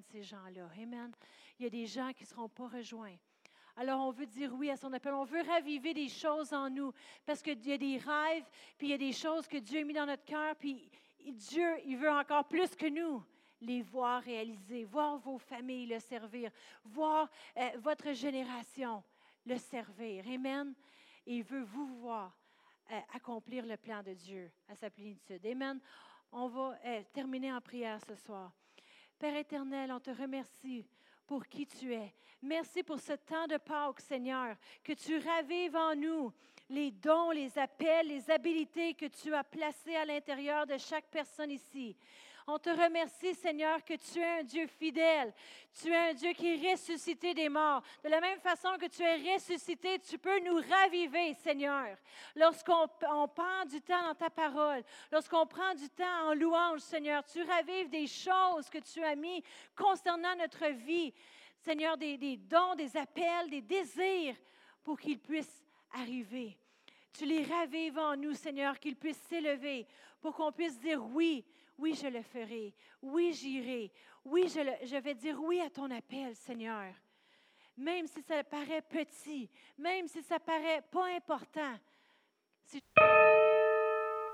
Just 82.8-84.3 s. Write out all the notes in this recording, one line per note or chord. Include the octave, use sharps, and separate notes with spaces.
A4 D#5